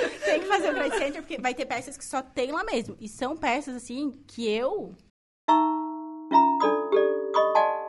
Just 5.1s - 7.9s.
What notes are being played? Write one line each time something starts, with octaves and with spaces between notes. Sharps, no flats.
D#4 E5 A#5 C#6 E6
C#4 F4 E5 A#5 B5
D4 A4 D5 B5 D#6
G4 A4 D5
D#5 B5 C#6 D#6
D5 D#5 F#5 G#5 A5 C6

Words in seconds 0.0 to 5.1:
tem que fazer o Credit Center, porque vai ter peças que só tem lá mesmo. E são peças, assim, que eu